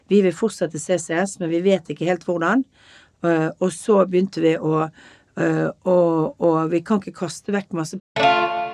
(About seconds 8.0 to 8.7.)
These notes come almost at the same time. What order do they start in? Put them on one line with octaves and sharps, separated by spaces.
A3 D4 F4